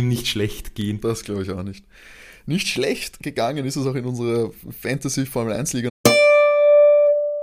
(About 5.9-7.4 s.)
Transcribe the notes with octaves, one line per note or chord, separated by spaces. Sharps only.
D5